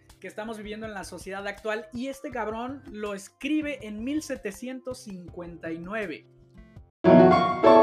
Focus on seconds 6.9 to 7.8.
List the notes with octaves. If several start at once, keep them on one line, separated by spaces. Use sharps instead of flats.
B2 D#3 F3 F#3 E4
F#4
F5 C#6
E4 A4 C#5 D5 A5 C#6